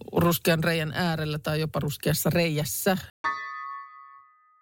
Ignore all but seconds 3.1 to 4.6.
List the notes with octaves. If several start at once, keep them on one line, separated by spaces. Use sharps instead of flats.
C#6 D#6 A6 B6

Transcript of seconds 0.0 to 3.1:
ruskean reijän äärellä tai jopa ruskeassa reijässä.